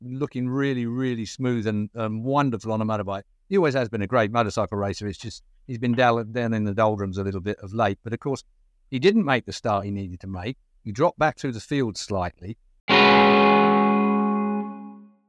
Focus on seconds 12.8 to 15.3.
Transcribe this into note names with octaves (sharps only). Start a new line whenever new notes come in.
G#3 C#4 F#4 G#4 B4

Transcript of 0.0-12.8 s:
looking really, really smooth and um, wonderful on a motorbike. He always has been a great motorcycle racer. It's just he's been down, down in the doldrums a little bit of late. But of course, he didn't make the start he needed to make. He dropped back through the field slightly.